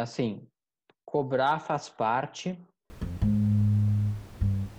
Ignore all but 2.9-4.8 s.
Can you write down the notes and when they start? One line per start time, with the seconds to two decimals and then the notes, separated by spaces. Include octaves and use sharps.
3.01 F2
3.22 G#2
4.41 G2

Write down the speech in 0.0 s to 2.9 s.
Assim, cobrar faz parte,